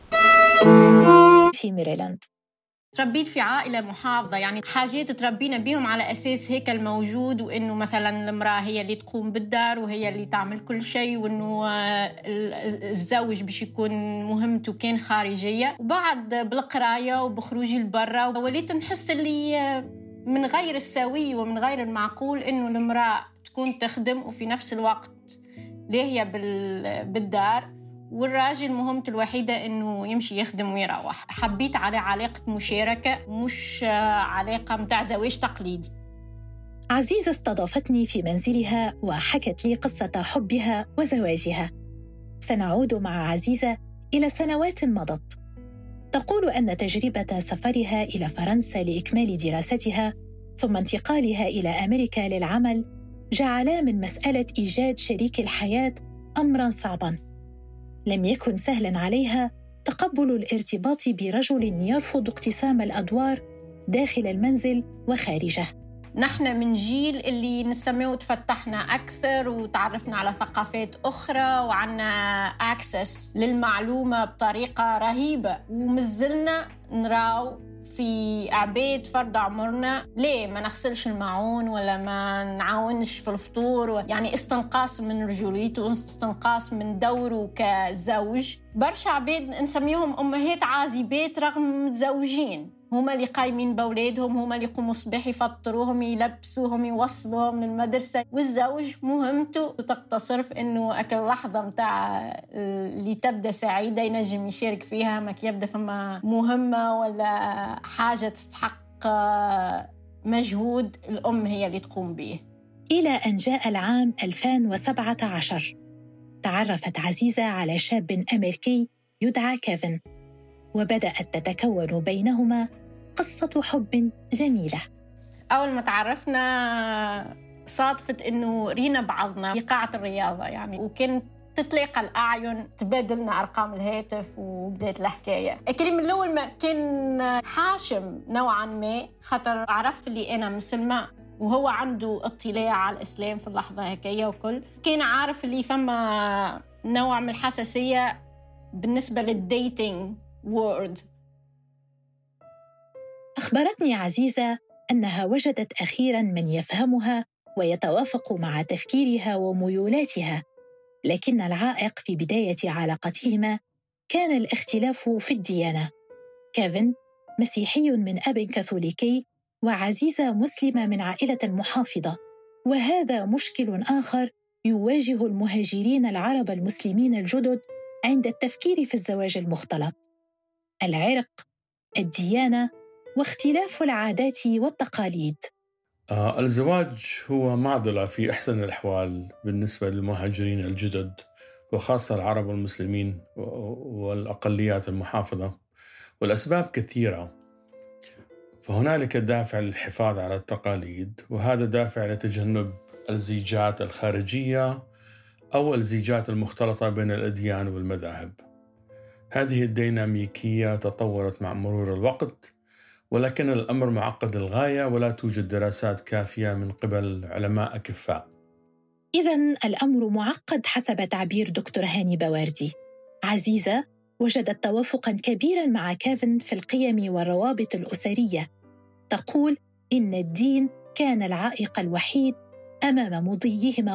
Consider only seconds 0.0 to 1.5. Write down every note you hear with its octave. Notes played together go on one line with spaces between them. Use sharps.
E5
E3 A3
F4